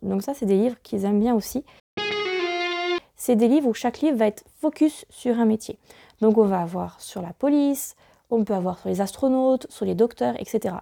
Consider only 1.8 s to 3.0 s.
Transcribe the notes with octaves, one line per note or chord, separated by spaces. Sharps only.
G#4
G#4
F#4
F4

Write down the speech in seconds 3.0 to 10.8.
C'est des livres où chaque livre va être focus sur un métier. Donc on va avoir sur la police, on peut avoir sur les astronautes, sur les docteurs, etc.